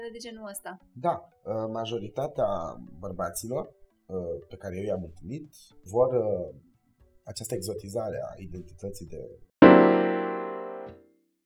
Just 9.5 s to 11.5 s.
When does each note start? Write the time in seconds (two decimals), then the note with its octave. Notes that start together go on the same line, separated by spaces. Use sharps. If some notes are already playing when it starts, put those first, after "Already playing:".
9.62 F#3 A#3 C4 D4 E4 G4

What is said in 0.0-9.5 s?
de genul ăsta. Da, uh, majoritatea bărbaților uh, pe care eu i-am întâlnit vor uh, această exotizare a identității de,